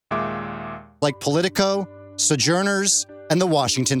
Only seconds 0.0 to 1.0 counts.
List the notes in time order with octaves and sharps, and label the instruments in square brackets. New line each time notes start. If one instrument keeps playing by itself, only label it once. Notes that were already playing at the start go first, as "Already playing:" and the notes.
[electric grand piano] D#2 A#2 G#3 E5 D6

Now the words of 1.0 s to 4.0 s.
like Politico, Sojourners, and the Washington